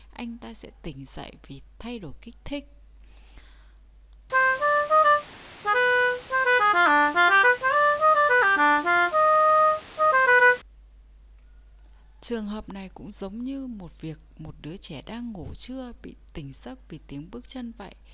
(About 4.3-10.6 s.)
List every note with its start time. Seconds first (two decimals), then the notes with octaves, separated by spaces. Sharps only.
4.33 C5
4.61 D5
4.90 D#5
5.04 D5
5.66 G#4
5.74 B4
6.32 C5
6.46 B4
6.60 G#4
6.74 F4
6.87 D4
7.15 F4
7.30 G4
7.44 B4
7.63 C5
7.73 D5
8.01 D#5
8.15 D5
8.29 B4
8.43 G4
8.57 D4
8.86 F4
9.13 D#5
9.99 D#5
10.13 C5
10.27 B4
10.41 B4